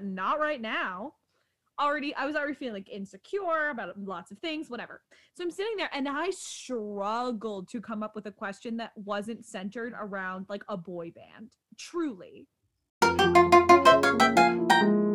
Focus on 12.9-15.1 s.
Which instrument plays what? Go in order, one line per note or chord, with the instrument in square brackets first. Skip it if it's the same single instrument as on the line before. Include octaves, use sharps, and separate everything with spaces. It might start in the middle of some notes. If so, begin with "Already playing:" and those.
[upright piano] F2 [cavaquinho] A#4
[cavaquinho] G4
[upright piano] F3
[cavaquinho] F4
[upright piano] F3
[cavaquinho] F4
[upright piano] C#4 [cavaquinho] F4
[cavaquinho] C5 E5
[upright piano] C#3
[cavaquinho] C#5 F5
[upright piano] A#3
[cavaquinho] E5 G5
[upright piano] F3 [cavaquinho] F5 G#5
[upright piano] E4
[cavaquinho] G5 A#5
[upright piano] G#3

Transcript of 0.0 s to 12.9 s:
not right now. Already, I was already feeling like insecure about lots of things, whatever. So I'm sitting there and I struggled to come up with a question that wasn't centered around like a boy band. Truly.